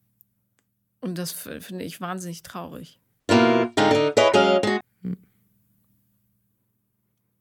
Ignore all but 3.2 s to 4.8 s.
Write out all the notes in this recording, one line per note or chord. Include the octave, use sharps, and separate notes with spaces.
F2 B2 A#3 E4 F4
G#2 D3 G#3 C4 D#4 F4
D3 D#4
E4 G#4 B4 C#5 D#5
F#3 G#3 C#4 G#4 D#5 F5
G#3 F#4